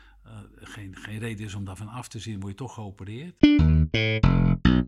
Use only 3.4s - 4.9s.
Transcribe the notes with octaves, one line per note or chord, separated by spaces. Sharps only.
D4
D#2
A2
F1
B1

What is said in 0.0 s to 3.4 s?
eh, geen, geen reden is om daarvan af te zien, word je toch geopereerd.